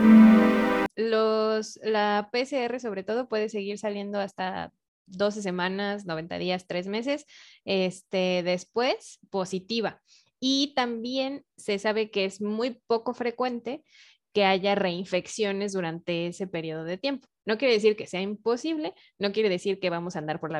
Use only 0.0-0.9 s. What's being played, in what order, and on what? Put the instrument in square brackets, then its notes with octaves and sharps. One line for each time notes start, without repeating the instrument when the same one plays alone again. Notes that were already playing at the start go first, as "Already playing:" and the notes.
Already playing: [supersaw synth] G3 C4 D#4 G4 B4 [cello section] A3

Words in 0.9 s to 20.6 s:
Los, la PCR sobre todo puede seguir saliendo hasta 12 semanas, 90 días, 3 meses, este, después positiva. Y también se sabe que es muy poco frecuente que haya reinfecciones durante ese periodo de tiempo. No quiere decir que sea imposible, no quiere decir que vamos a andar por la